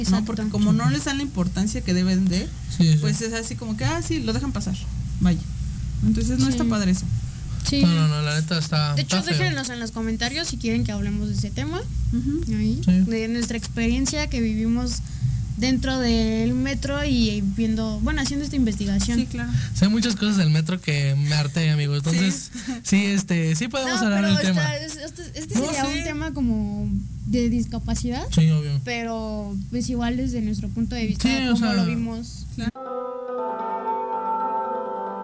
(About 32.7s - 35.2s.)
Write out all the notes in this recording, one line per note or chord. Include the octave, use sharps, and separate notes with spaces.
C4
B3
B3
A3
G3
A3
A3
B3
A3
G3
A3
C4
A3
B3
A3
G3
G3
A3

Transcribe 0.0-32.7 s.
Exacto. Porque como no les dan la importancia que deben de, Sí, sí. pues es así como que, ah, sí, lo dejan pasar, vaya. Entonces no Sí. está padre eso. Sí. No, no, no, la neta está. De hecho, déjenos en los comentarios si quieren que hablemos de ese tema. Ahí, Sí. De nuestra experiencia que vivimos dentro del metro y viendo, bueno, haciendo esta investigación. Sí, claro. Hay muchas cosas del metro que me harté, amigo. Entonces, sí, este, sí podemos No, hablar del tema. este, este No, sería sí. un tema como de discapacidad, Sí, obvio. pero pues igual desde nuestro punto de vista, Sí, o como sea, lo vimos claro.